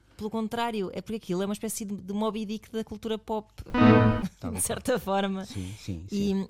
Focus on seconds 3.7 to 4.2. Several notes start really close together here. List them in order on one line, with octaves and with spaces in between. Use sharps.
B3 D#4 A2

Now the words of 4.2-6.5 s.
tá de certa forma. Sim, sim, sim.